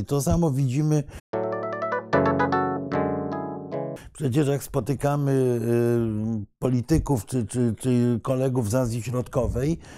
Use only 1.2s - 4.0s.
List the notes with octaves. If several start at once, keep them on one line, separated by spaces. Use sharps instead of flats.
A2 F#3 A3 D5
E5
D5
E5
D5
E5
B4 D5
F#2 C#3 E3 A3 B4 D5
A4 C#5
G#4 B4
F#4 A4
F#2 D3 G#3
E4 G#4
C#3 E3 G#3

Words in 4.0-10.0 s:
przecież, jak spotykamy y, polityków czy, czy, czy kolegów z Azji Środkowej.